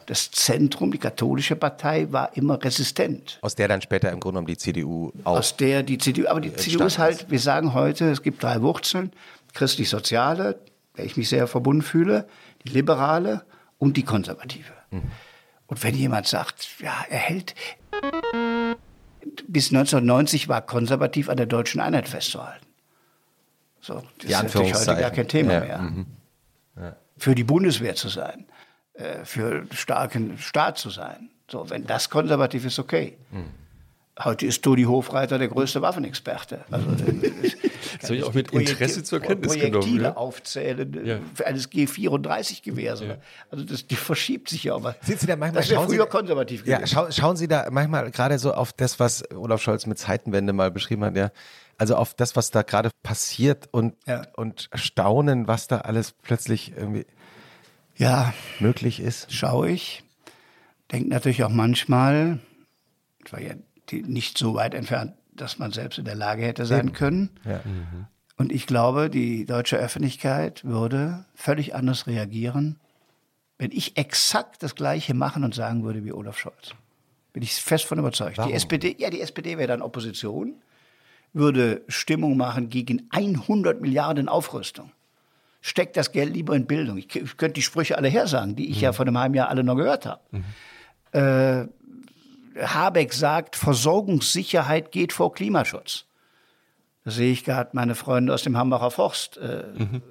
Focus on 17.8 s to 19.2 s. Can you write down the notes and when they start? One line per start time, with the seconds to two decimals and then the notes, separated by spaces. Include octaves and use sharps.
17.93 G#4
18.03 C#4
18.13 E4
18.23 A#4
18.33 A#3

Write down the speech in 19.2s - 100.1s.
bis 1990 war konservativ an der deutschen Einheit festzuhalten. So, das ist natürlich heute gar kein Thema ja. mehr. Mhm. Ja. Für die Bundeswehr zu sein, äh, für starken Staat zu sein. So, wenn das konservativ ist, okay. Mhm. Heute ist Toni Hofreiter der größte Waffenexperte. Also, das habe ich auch mit Interesse zur Kenntnis Projektile genommen. Projektile aufzählen ja. für eines G34-Gewehrs. Ja. Also das, die verschiebt sich ja aber. Sind Sie da manchmal, das wäre früher Sie, konservativ gewesen. Ja, schau, schauen Sie da manchmal gerade so auf das, was Olaf Scholz mit Zeitenwende mal beschrieben hat, ja. Also auf das, was da gerade passiert und, ja. und staunen, was da alles plötzlich irgendwie ja, möglich ist. Schaue ich. Denke natürlich auch manchmal, das war ja die, nicht so weit entfernt, dass man selbst in der Lage hätte sein können. Ja. Mhm. Und ich glaube, die deutsche Öffentlichkeit würde völlig anders reagieren, wenn ich exakt das Gleiche machen und sagen würde wie Olaf Scholz. Bin ich fest von überzeugt. Warum? Die SPD, ja, die SPD wäre dann Opposition, würde Stimmung machen gegen 100 Milliarden Aufrüstung. Steckt das Geld lieber in Bildung. Ich, ich könnte die Sprüche alle hersagen, die ich mhm. ja vor einem halben Jahr alle noch gehört habe. Mhm. Äh, Habeck sagt, Versorgungssicherheit geht vor Klimaschutz. Da sehe ich gerade meine Freunde aus dem Hambacher Forst äh, mhm.